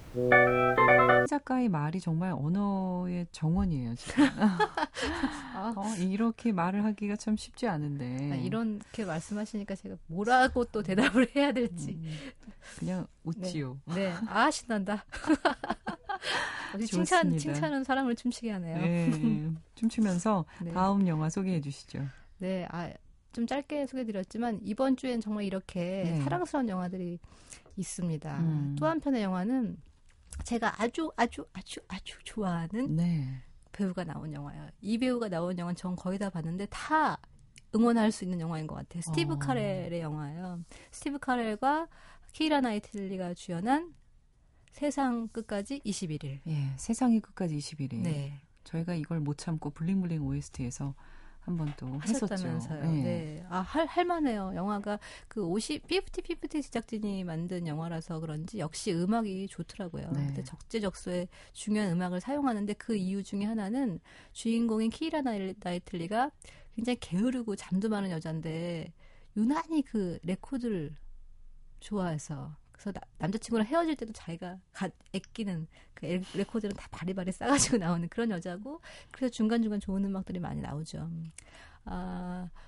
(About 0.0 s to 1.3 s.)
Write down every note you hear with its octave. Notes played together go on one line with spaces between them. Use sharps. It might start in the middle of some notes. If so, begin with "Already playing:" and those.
B2
D5 F#5
E5 G5
B2 A4 C5
D5 F#5
C5 E5
D5 F#5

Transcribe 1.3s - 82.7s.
작가의 말이 정말 언어의 정원이에요, 진짜. 어, 이렇게 말을 하기가 참 쉽지 않은데. 아, 이렇게 말씀하시니까 제가 뭐라고 또 대답을 해야 될지. 음, 그냥 웃지요. 네. 아, 신난다. 칭찬. 칭찬은 사람을 춤추게 하네요. 네, 춤추면서 네. 다음 영화 소개해 주시죠. 네, 아, 좀 짧게 소개드렸지만, 이번 주엔 정말 이렇게 네. 사랑스러운 영화들이 있습니다. 음. 또 한편의 영화는 제가 아주, 아주, 아주, 아주 좋아하는 네. 배우가 나온 영화예요. 이 배우가 나온 영화는 전 거의 다 봤는데 다 응원할 수 있는 영화인 것 같아요. 스티브 어. 카렐의 영화예요. 스티브 카렐과 키라 나이틀리가 주연한 세상 끝까지 21일. 예, 세상의 끝까지 21일. 네. 저희가 이걸 못 참고 bling bling OST에서 한번또 했었죠. 하셨다면서요. 예. 네. 아, 할, 할만해요. 영화가 그 50, 50, 50 제작진이 만든 영화라서 그런지 역시 음악이 좋더라고요. 네. 근데 적재적소에 중요한 음악을 사용하는데 그 이유 중에 하나는 주인공인 키이라 나이- 나이틀리가 굉장히 게으르고 잠도 많은 여잔데 유난히 그 레코드를 좋아해서 그래서 나- 남자친구랑 헤어질 때도 자기가 가, 아끼는 그 에- 레코드는 다 바리바리 싸가지고 나오는 그런 여자고 그래서 중간중간 좋은 음악들이 많이 나오죠. 아,